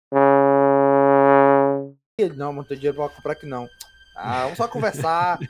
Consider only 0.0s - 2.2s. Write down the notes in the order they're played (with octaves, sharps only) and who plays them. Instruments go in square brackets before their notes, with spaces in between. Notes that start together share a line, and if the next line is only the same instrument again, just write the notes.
[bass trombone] C#3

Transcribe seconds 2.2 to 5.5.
Ele, não, não tenho dinheiro pra comprar aqui não. Ah, vamos só conversar.